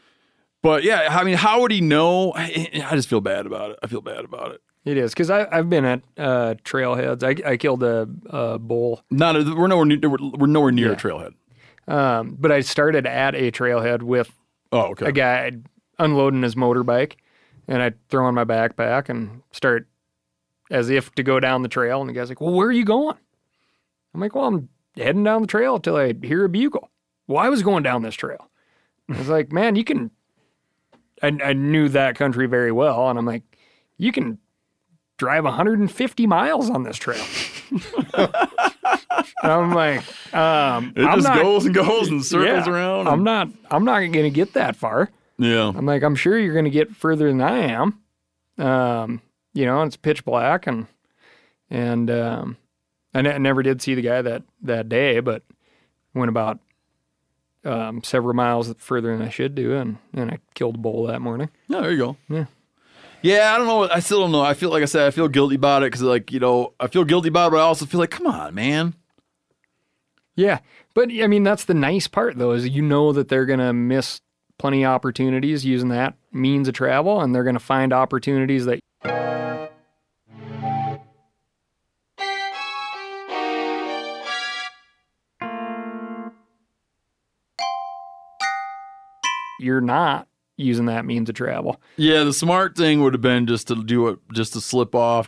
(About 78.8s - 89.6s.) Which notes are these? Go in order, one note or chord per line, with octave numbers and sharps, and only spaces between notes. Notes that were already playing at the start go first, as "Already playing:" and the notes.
B2 D#3 C#5 D#5 F5 G#5
A2 C#3 A3
G5
G4 G5 B6 C7
G#5 C#6 E6
G4
A#3 D#4 F#4 G4 A#4
D5 G5
F#5 D6 F6 G#6 B6
A3 A#3 F4
F5 G5 C6
G5 D#6 F#6 A#6 C7
B5 C6 A6 B6 D7 E7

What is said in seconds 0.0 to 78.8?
But yeah, I mean, how would he know? I, I just feel bad about it. I feel bad about it. It is because I've been at uh, trailheads. I, I killed a, a bull, Not a, we're nowhere near. We're, we're nowhere near Yeah. a trailhead. um, but I started at a trailhead with Oh, okay. a guy unloading his motorbike, and I throw on my backpack and start as if to go down the trail. And the guy's like, "Well, where are you going?" I'm like, "Well, I'm heading down the trail until I hear a bugle." Well, I was going down this trail. I was like, "Man, you can." I, I knew that country very well, and I'm like, "You can drive 150 miles on this trail." I'm like, um, It I'm just not, goes and goes and circles yeah, around. I'm not. I'm not going to get that far. Yeah. I'm like, I'm sure you're going to get further than I am. Um, you know, it's pitch black, and and um, I, ne- never did see the guy that that day, but went about um, several miles further than I should do, and and I killed a bull that morning. No, there you go. Yeah. Yeah, I don't know. I still don't know. I feel like I said, I feel guilty about it because, like, you know, I feel guilty about it, but I also feel like, come on, man. Yeah, but I mean, that's the nice part though, is you know that they're going to miss plenty of opportunities using that means of travel, and they're going to find opportunities that